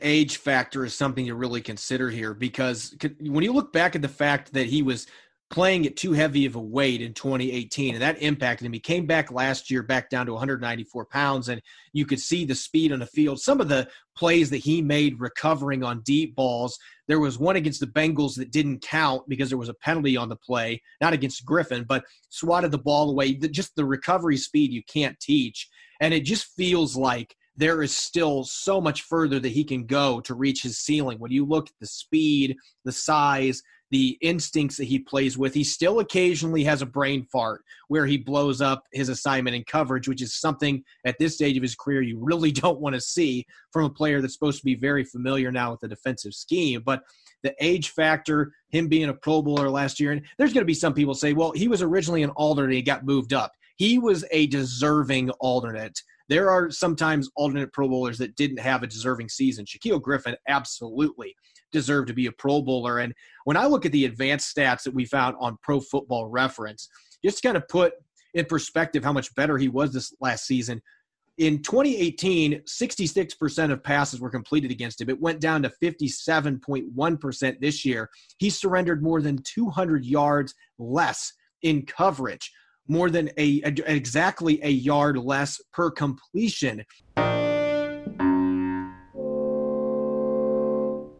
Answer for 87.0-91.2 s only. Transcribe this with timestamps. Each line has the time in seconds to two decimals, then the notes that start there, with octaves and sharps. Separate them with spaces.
87.17 A#1 D#3 D4 D#4
88.19 F#2
89.15 D3 A3 C4 F#4 C5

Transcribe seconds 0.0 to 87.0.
age factor is something to really consider here because when you look back at the fact that he was playing at too heavy of a weight in 2018, and that impacted him. He came back last year back down to 194 pounds, and you could see the speed on the field. Some of the plays that he made recovering on deep balls. There was one against the Bengals that didn't count because there was a penalty on the play, not against Griffin, but swatted the ball away. Just the recovery speed you can't teach. And it just feels like there is still so much further that he can go to reach his ceiling. When you look at the speed, the size, the instincts that he plays with. He still occasionally has a brain fart where he blows up his assignment and coverage, which is something at this stage of his career you really don't want to see from a player that's supposed to be very familiar now with the defensive scheme. But the age factor, him being a Pro Bowler last year, and there's going to be some people say, well, he was originally an Alder and he got moved up. He was a deserving alternate. There are sometimes alternate Pro Bowlers that didn't have a deserving season. Shaquill Griffin absolutely deserve to be a Pro Bowler. And when I look at the advanced stats that we found on Pro Football Reference, just to kind of put in perspective how much better he was this last season. In 2018, 66% of passes were completed against him. It went down to 57.1% this year. He surrendered more than 200 yards less in coverage, more than a, a exactly a yard less per completion.